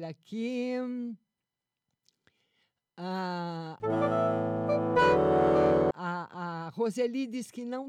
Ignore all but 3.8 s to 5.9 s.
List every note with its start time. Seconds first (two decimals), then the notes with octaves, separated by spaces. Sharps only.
3.81 A2 E3 B3 A4
3.91 E5
4.01 D5
4.10 E5
4.67 D5
4.96 E2 D3 F#3 B3 B4
5.54 D5